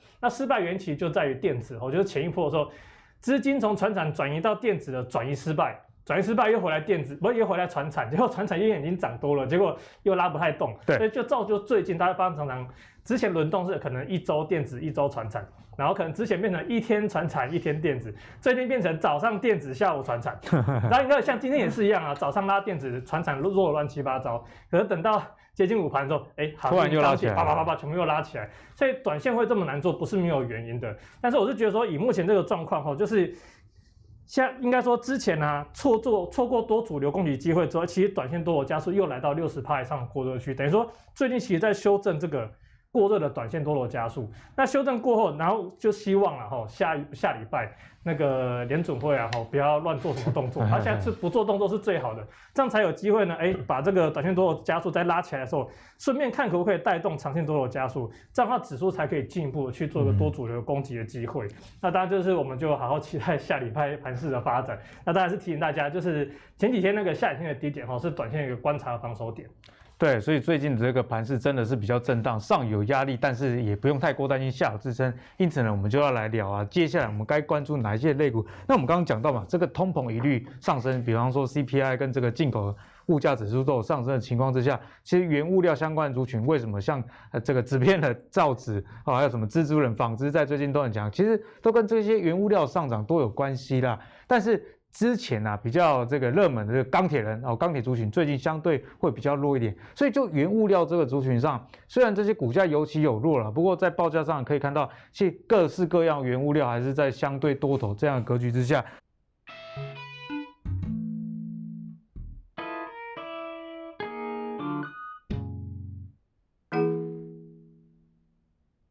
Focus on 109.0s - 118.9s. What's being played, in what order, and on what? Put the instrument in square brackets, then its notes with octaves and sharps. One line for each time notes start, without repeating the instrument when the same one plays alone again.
[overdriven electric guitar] A#2 E5
[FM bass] C#3
[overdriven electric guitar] B4
[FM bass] D4
[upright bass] F#2 D#4
E3 A3
D#1
[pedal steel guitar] E4 F4 A4 B4 D#5
A#4
E4 D5 E5
A#3 D#4 G#4
D3 F#3 D4 F4 D6
D#6 F#6
[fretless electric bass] F#2 A#2 C#3 G#3
[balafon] E3 A#3 E4 G#4 F#5